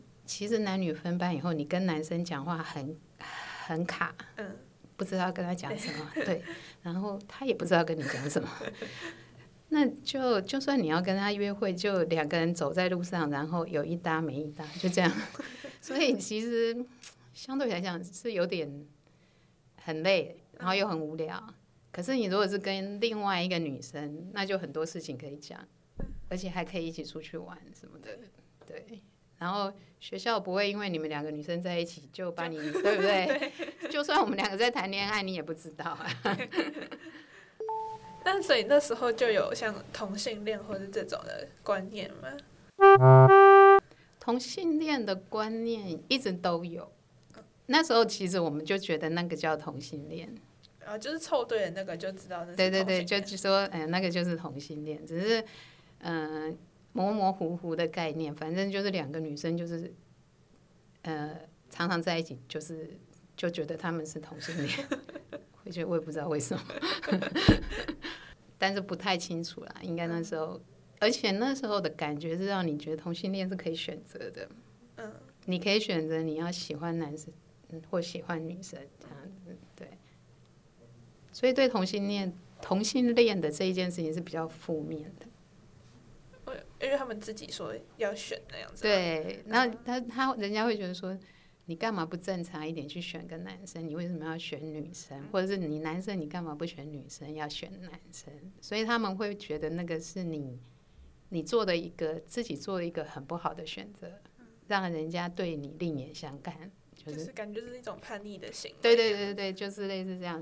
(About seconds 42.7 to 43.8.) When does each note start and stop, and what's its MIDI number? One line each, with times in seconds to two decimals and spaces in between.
42.81 42.94 67
42.97 43.26 48
43.28 43.76 67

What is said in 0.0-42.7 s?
其实男女分班以后，你跟男生讲话很很卡，嗯，不知道跟他讲什么， 对，然后他也不知道跟你讲什么。那就就算你要跟他约会，就两个人走在路上，然后有一搭没一搭，就这样。所以其实相对来讲是有点很累，然后又很无聊。可是你如果是跟另外一个女生，那就很多事情可以讲，而且还可以一起出去玩什么的，对。然后学校不会因为你们两个女生在一起就把你，对不对？就算我们两个在谈恋爱，你也不知道啊。那所以那时候就有像同性恋或者这种的观念吗？